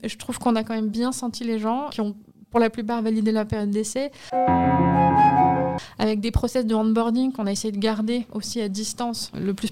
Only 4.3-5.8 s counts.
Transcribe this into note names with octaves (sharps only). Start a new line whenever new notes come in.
C4 F#5
F2
C#3
F3
C4 G#5
F2 G#5
C#3
F3 F#5
C5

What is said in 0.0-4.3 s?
Je trouve qu'on a quand même bien senti les gens qui ont pour la plupart validé la période d'essai,